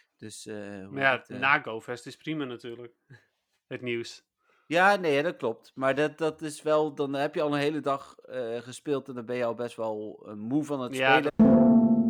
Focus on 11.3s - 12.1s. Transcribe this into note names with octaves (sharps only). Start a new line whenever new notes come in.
A3
C4
A#3